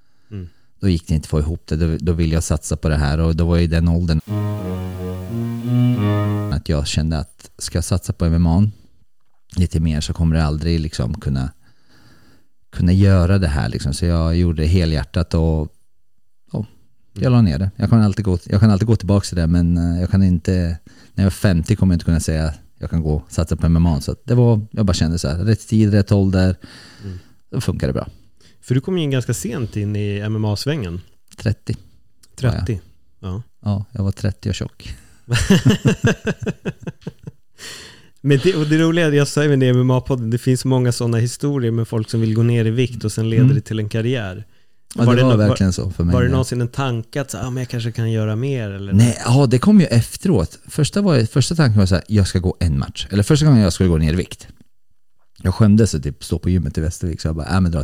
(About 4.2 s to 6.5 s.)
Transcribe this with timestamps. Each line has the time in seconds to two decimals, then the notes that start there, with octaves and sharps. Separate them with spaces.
4.29 G#2
4.62 F#2
4.97 F#2
5.30 A#2
5.64 B2
5.98 G#2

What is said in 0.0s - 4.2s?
Mm. då gick det inte att få ihop det. Då, då ville jag satsa på det här och då var jag i den åldern